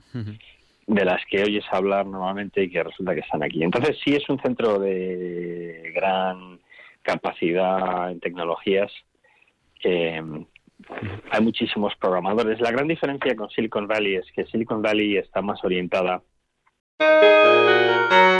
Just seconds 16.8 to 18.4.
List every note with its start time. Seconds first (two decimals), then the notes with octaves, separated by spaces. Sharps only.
16.99 D#4
17.21 G#4
17.44 A#2
17.66 F#4
17.87 A#4
18.10 F#3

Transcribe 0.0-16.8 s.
uh -huh de las que oyes hablar normalmente y que resulta que están aquí. Entonces sí es un centro de gran capacidad en tecnologías. Eh, hay muchísimos programadores. La gran diferencia con Silicon Valley es que Silicon Valley está más orientada